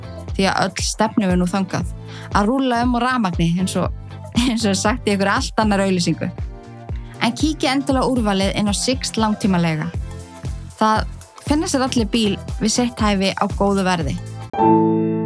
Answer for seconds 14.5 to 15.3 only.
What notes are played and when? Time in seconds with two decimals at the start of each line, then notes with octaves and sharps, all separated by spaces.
14.53 G5
14.58 A2 E3 A3 A5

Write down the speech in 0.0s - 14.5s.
Því að öll stefnum við nú þangað. Að rúla um á Ramagni eins og, eins og sagt í ykkur allt annar auðlýsingu. En kíkja endilega úrvalið inn á Sixt langtímalega. Það finnir sér allir bíl við sett hæfi á góðu verði.